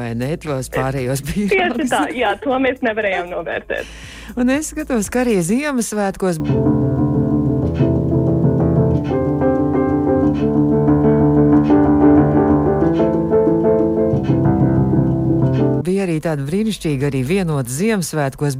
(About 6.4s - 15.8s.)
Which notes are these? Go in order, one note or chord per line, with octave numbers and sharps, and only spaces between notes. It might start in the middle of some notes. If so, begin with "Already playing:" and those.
Already playing: D2
C3 A3
D2
C3 A3
D2
C3 A3
D2
C3 A3
E2
C3 A3 E4
E2
C3 A3 E4
E2
C3 A3 E4
E2
C3 A3 E4
D3
C4 G4 C5
D3
C4 G4 C5
D3
C4 G4 C5
D3
C4 G4 C5
D2
D3 A3
D2
D3 A3
D2
D3 A3
D2
D3 A3
D2
D3 A3 D4 G4
D2
D3 A3 D4 G4
D2
D3 A3 D4 G4
D2
D3 A3 D4 G4
E3
A3 E4 A4 C5
E3
A3 E4 A4 C5
E3
A3 E4 A4 C5
E3
A3 E4 A4 C5
C2
C3 E3
C2
C3 E3
C2
C3 E3
C2
C3 E3
C3
A3 D4 G4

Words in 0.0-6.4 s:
vai ne? Tos pārējos bija. Tieši tā, jā, to mēs nevarējām novērtēt. Un es skatos, ka arī Ziemassvētkos